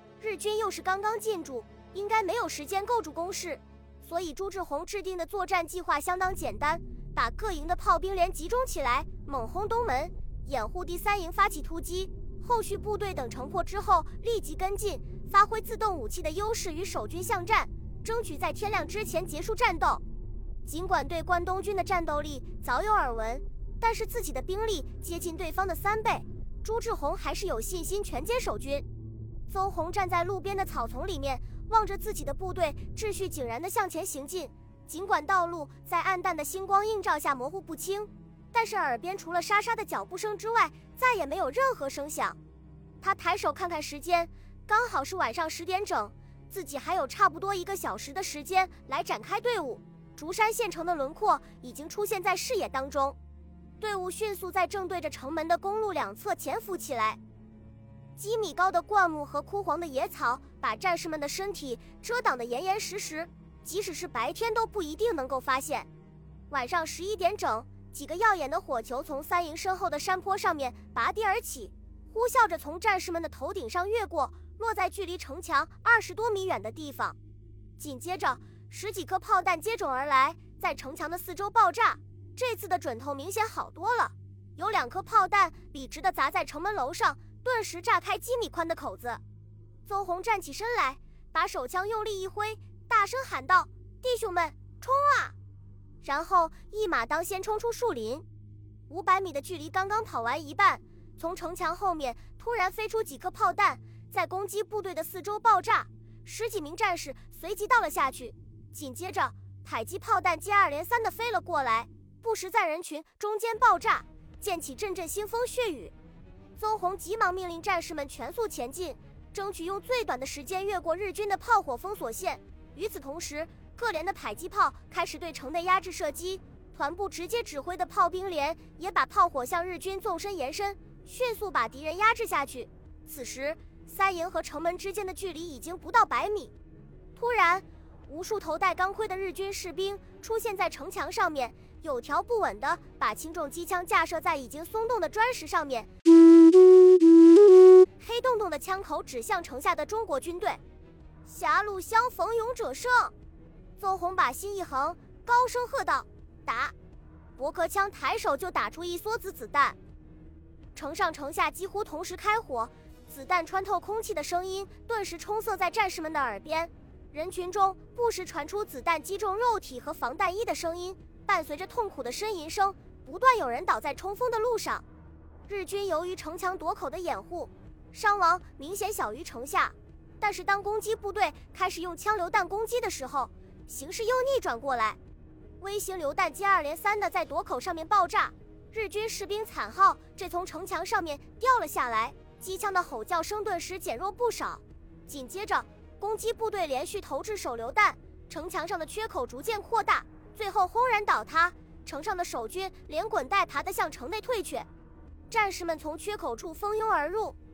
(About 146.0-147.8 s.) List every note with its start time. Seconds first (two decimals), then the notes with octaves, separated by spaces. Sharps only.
146.06 E4
146.53 F#4
147.01 E4
147.37 G#4
147.48 F#4